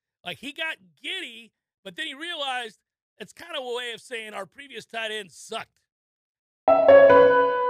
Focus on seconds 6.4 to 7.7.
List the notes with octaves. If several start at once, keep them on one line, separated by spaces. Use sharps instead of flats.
E5
C#5
B4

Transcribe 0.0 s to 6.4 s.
Like he got giddy, but then he realized it's kind of a way of saying our previous tight ends sucked.